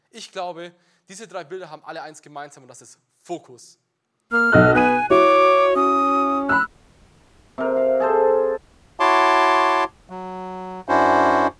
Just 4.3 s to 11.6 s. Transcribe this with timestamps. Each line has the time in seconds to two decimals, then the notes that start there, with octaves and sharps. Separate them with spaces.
4.32 A#3 F6
4.52 B1 A4 D#5 F#6
4.75 B3 G#5 F#6 D#7
5.10 E4 F#4 C#5 D6
5.76 C#4 D#6
6.49 B5 E6 F#6
7.58 C3 A#4
7.77 F5
8.00 G#4 A4 C5
9.00 E4 F#4 C#5 A5 C6 D6
10.10 F#3
10.89 F#2 C#4 D4 E4 F#4 C5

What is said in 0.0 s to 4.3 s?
Ich glaube, diese drei Bilder haben alle eins gemeinsam und das ist Fokus.